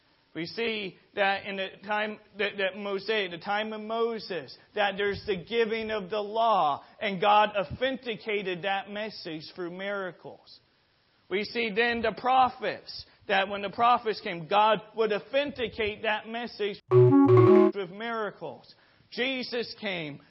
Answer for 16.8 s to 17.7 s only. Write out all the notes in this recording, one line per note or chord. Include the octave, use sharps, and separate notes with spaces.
B2 F#4
C#4
A#2 F#4
E4
G#3 F#4
E4